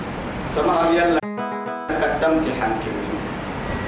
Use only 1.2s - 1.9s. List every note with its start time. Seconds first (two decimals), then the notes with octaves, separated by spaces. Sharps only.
1.23 G#3
1.37 B3 E4
1.51 G#3
1.66 B3 E4